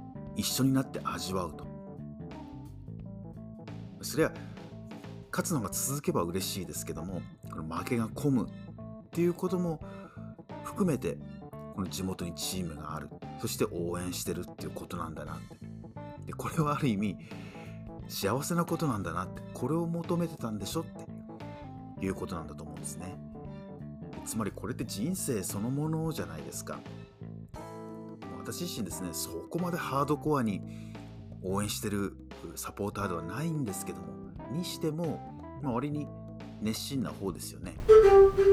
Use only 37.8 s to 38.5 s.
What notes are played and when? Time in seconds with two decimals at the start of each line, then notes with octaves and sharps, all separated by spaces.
37.88 A4
38.02 G4
38.37 G4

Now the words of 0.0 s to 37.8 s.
一緒になって味わうと。それは勝つのが続けば嬉しいですけども、この負けが込むっていうことも含めて、この地元にチームがある、そして応援してるっていうことなんだなって。で、これはある意味、幸せなことなんだなって、これを求めてたんでしょっていうことなんだと思うんですね。つまりこれって人生そのものじゃないですか。私自身ですねそこまでハードコアに応援してるサポーターではないんですけどもにしても、まあ、割に熱心な方ですよね。